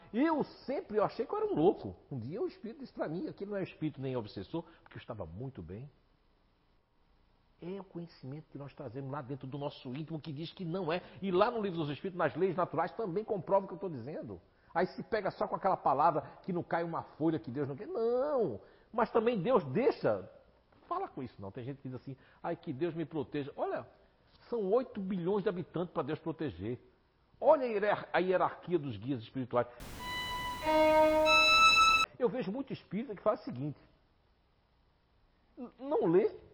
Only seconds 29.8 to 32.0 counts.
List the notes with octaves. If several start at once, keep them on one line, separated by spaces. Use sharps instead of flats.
B5
D#4
E6